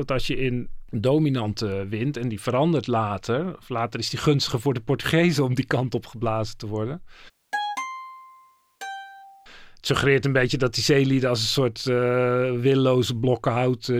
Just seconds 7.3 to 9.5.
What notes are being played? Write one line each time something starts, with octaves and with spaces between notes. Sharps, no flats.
G#5
C6
G5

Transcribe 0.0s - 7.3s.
Dat als je in dominante wind en die verandert later, of later is die gunstiger voor de Portugezen om die kant op geblazen te worden.